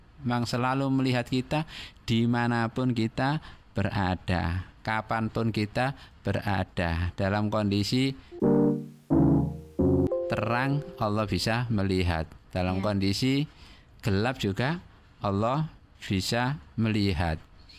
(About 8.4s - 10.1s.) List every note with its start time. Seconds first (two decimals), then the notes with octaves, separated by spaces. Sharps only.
8.42 D3 G3 A#3 D4 G4
9.10 D#2 C#3 E3 G#3
9.79 F2 C#3 F#3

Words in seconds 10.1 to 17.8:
terang Allah bisa melihat, dalam ya. kondisi gelap juga Allah bisa melihat.